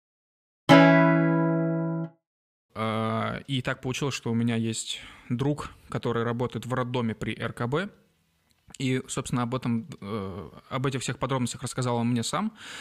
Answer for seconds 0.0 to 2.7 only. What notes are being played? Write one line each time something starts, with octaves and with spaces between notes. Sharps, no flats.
E3 C#4 E4 B4